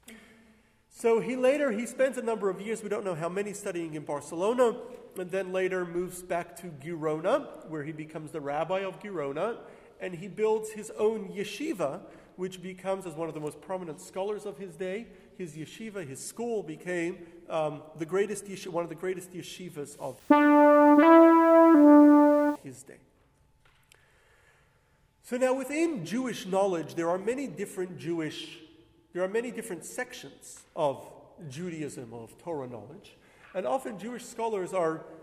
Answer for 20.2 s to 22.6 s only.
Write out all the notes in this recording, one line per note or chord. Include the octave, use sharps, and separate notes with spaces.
D4
D4
E4
D4